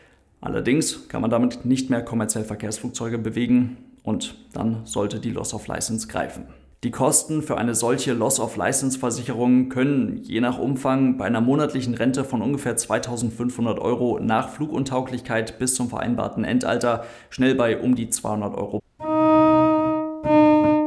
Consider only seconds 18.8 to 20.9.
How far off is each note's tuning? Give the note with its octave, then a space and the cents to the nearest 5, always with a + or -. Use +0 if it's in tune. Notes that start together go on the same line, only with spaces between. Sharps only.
D#4 +10
D#4 -40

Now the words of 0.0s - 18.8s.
Allerdings kann man damit nicht mehr kommerziell Verkehrsflugzeuge bewegen und dann sollte die Loss of License greifen. Die Kosten für eine solche Loss-of-License-Versicherung können je nach Umfang bei einer monatlichen Rente von ungefähr 2500 Euro nach Fluguntauglichkeit bis zum vereinbarten Endalter schnell bei um die 200 Euro